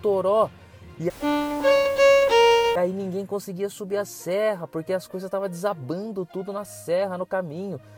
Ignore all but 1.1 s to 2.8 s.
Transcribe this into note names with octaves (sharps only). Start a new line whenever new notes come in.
D4
C#5
C#5
A#4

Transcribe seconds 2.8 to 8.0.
aí ninguém conseguia subir a serra, porque as coisas estavam desabando tudo na serra, no caminho.